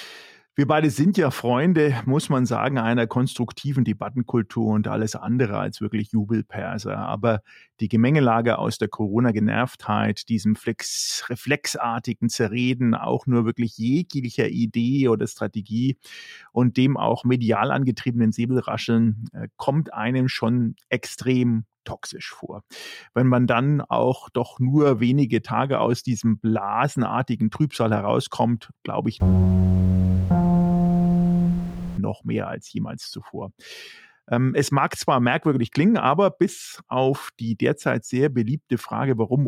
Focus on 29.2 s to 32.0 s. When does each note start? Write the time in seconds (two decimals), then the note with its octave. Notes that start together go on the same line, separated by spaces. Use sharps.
29.22 F#2
30.31 F3